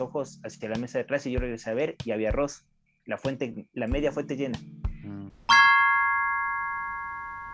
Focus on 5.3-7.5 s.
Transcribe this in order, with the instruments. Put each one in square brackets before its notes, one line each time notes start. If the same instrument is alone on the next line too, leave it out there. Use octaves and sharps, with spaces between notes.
[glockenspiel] A#5 C#6 F6 G#6 C7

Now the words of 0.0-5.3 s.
ojos hacia la mesa de atrás y yo regresé a ver y había arroz. La fuente, la media fuente llena. Mm.